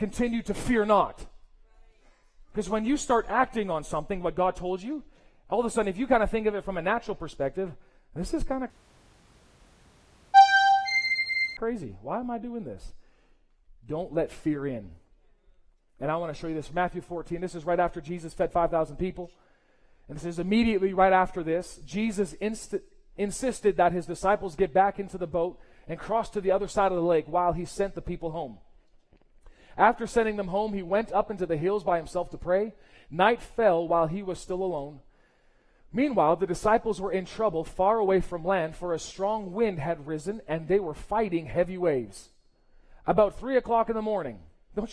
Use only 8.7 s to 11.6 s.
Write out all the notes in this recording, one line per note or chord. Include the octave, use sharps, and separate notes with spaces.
G5
C7